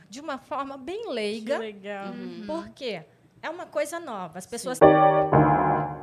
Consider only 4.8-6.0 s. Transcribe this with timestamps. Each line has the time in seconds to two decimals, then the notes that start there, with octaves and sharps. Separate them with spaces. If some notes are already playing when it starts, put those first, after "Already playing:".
4.81 D#3 G4 C#5 D5
5.32 G1 D2 D#3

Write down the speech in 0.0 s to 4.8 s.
De uma forma bem Que leiga. legal. Por quê? é uma coisa nova, as pessoas Sim.